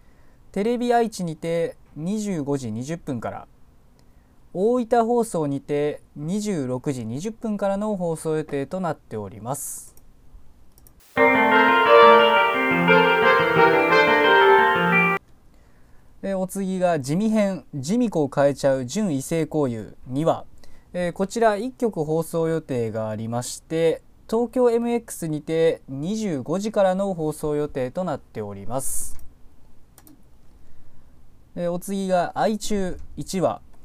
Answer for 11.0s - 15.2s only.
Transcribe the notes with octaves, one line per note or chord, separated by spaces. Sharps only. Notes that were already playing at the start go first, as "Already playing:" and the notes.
C4 A#4 D5
A3
A4 A#4 C5
F4
E4 A#4 D5
A3
A#4
G4
C4
F3
A4 A#4 C5
G4
A#3 A4 C5
E3
E3 G4 A#4
D4
D4 A4 C5
A#3
G4 A#4 C5
A4
A#3
F3
G4